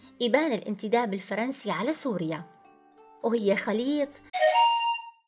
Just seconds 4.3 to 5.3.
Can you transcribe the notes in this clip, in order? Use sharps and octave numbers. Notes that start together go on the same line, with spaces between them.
F#5
D#5
F#5
A#5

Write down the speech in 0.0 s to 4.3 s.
إبان الانتداب الفرنسي على سوريا. وهي خليط